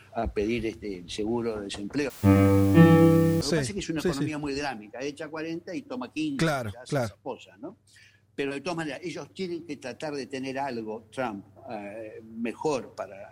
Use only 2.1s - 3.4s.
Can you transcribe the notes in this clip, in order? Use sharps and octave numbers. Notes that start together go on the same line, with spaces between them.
G2
E3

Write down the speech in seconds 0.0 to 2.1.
pedir este seguro de desempleo.